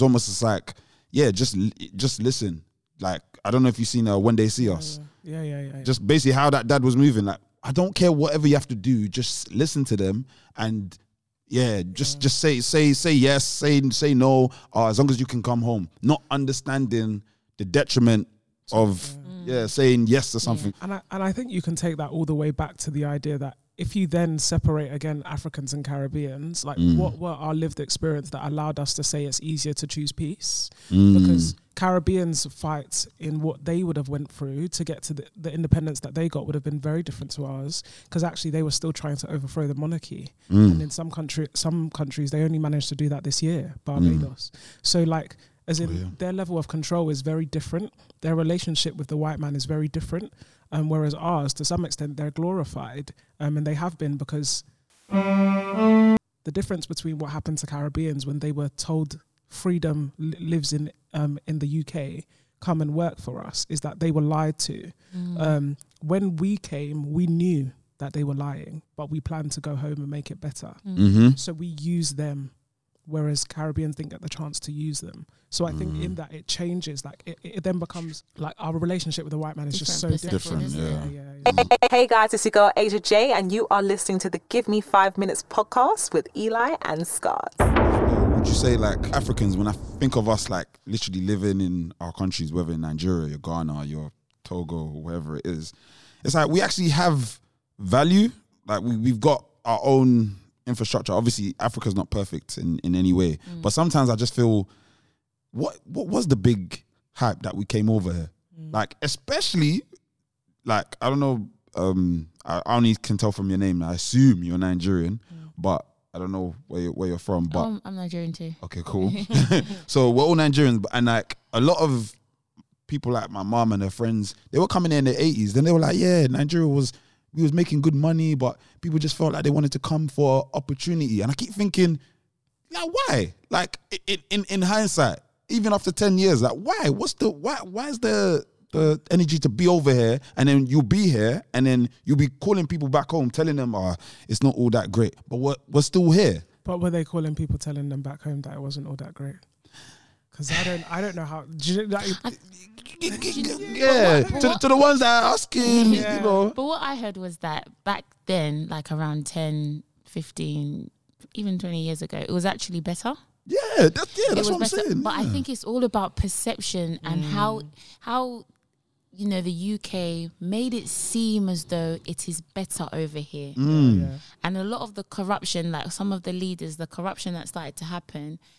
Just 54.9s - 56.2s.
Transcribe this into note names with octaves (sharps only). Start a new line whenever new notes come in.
G3
A3